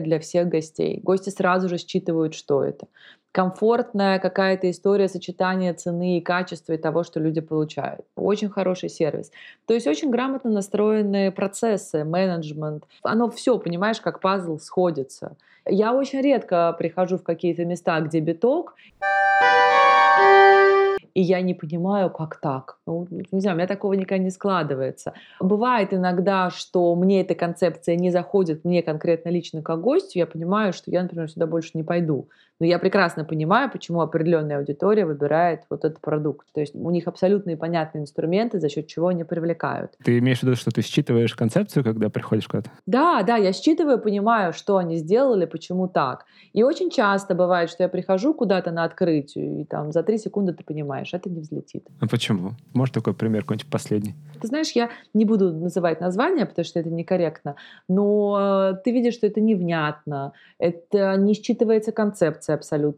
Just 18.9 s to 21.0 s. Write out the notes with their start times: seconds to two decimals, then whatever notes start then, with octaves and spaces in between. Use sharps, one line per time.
19.02 D5 G5
19.41 B4
19.70 C#5 A#5
20.17 G4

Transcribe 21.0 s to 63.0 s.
и я не понимаю, как так. Ну, не знаю, у меня такого никогда не складывается. Бывает иногда, что мне эта концепция не заходит, мне конкретно лично как гостю, я понимаю, что я, например, сюда больше не пойду. Но я прекрасно понимаю, почему определенная аудитория выбирает вот этот продукт. То есть у них абсолютно понятные инструменты, за счет чего они привлекают. Ты имеешь в виду, что ты считываешь концепцию, когда приходишь куда-то? Да, да, я считываю, понимаю, что они сделали, почему так. И очень часто бывает, что я прихожу куда-то на открытие, и там за три секунды ты понимаешь, это не взлетит. А почему? Может такой пример какой-нибудь последний? Ты знаешь, я не буду называть название, потому что это некорректно, но ты видишь, что это невнятно, это не считывается концепция абсолютно.